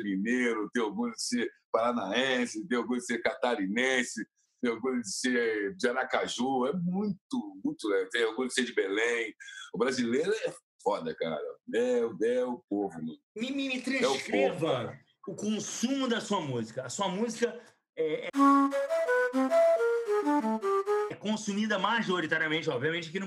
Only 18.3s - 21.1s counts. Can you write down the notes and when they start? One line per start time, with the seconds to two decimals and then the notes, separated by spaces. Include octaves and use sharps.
18.35 C#4
18.72 C#5
18.89 E5
19.07 B4
19.33 C4
19.50 E5
19.78 A#4
20.07 G#4
20.24 D4
20.42 A3
20.62 G4
20.86 G#4